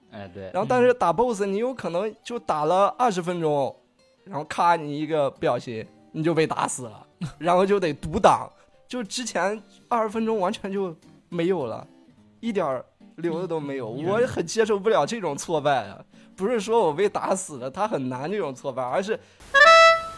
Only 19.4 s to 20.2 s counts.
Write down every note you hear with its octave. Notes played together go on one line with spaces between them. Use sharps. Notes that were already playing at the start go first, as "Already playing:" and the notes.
C#5
D5
E5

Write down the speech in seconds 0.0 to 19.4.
哎，对，然后但是打 BOSS 你有可能就打了二十分钟，然后咔你一个不小心你就被打死了，然后就得独挡，就之前二十分钟完全就没有了，一点儿留的都没有，嗯我很接受不了这种挫败啊！不是说我被打死了，他很难这种挫败，而是